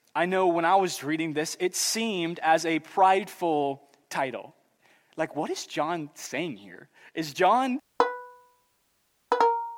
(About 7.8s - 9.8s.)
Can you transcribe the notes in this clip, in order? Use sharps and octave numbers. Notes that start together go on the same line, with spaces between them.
B4
B4
A#4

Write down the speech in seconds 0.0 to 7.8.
I know when I was reading this, it seemed as a prideful title. Like, what is John saying here? Is John